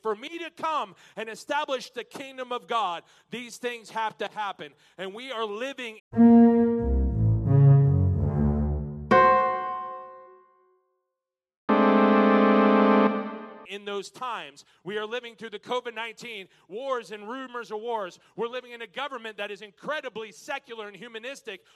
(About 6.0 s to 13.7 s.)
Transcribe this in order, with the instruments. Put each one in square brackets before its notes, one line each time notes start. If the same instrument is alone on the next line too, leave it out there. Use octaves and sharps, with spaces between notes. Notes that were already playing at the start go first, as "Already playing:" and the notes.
[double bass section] A#3
C2
A1
C#3
F#2
D2
[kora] F#4 C5
[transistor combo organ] G#3 A3 C4 D4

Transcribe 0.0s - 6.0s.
For me to come and establish the kingdom of God, these things have to happen. And we are living